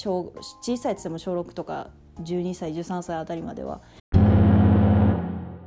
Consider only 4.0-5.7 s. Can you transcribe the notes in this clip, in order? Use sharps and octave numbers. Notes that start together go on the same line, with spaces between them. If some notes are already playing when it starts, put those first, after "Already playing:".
F2 G#2 C3 F3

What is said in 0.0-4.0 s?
小小さいっつっても小6とか 12歳13歳あたりまでは。